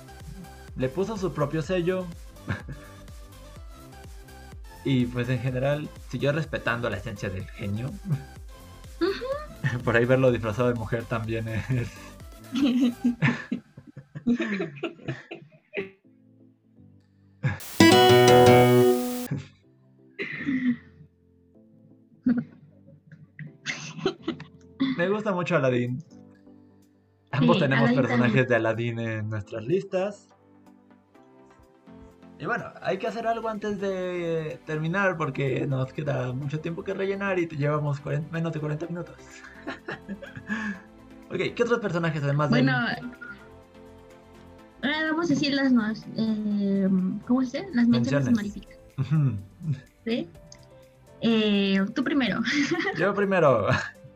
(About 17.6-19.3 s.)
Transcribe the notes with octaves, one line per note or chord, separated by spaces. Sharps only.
E4
B2 F#4
B2
E2
B2